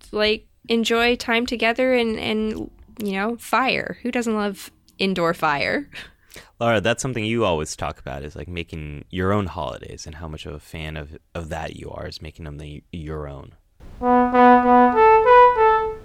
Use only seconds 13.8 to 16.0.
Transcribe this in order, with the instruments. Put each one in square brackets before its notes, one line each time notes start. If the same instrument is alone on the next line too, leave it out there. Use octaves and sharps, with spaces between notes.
[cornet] B3
B3
B3
A4
B4
A4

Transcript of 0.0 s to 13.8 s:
like enjoy time together and and you know, fire. Who doesn't love indoor fire? Laura, that's something you always talk about is like making your own holidays and how much of a fan of of that you are is making them the, your own.